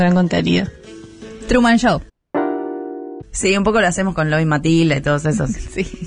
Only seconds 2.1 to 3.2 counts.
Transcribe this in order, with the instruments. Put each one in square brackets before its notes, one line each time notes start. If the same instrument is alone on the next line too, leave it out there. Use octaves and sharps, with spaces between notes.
[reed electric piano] D4 E4 F4 G4 A#4 F#5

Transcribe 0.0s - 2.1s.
gran contenido. Truman Show.